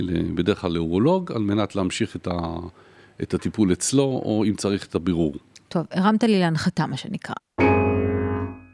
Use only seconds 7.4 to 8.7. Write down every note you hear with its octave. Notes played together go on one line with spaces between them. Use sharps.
G#1 F#2 G#4 G#5 C#7 D#7